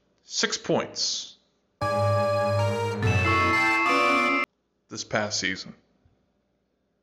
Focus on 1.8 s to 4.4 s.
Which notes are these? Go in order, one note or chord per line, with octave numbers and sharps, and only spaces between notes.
G#2 D5 G#5
A#4
F#2 B2 A4 A6 E7
E4 C#6 E6 C7
G5 A5 C7
B3 C#4 F4 D5 D#6 D7